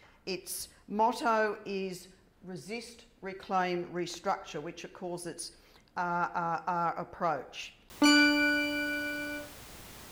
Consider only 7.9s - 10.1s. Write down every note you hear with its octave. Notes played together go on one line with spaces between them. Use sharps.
D4 F#6 D7